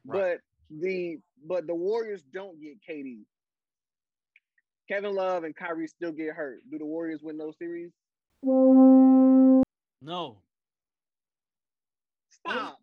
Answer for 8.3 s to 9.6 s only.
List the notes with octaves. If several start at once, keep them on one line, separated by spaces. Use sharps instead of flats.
C4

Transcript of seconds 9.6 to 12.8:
No. Stop.